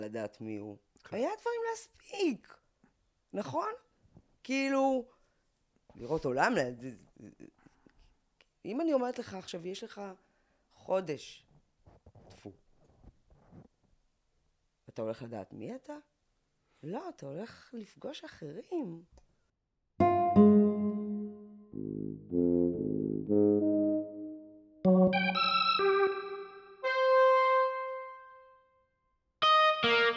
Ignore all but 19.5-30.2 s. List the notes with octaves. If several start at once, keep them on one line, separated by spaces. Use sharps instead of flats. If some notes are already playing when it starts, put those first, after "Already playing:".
F4
G#3
G#1
F2
G#1
G#2
D#4
F#3
G5
E6
G4
C5
D#5
A#3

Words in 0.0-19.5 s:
לדעת מי הוא. כן. היה דברים להספיק, נכון? כאילו, לראות עולם, אם אני אומרת לך עכשיו, יש לך חודש, טפו, אתה הולך לדעת מי אתה? לא, אתה הולך לפגוש אחרים,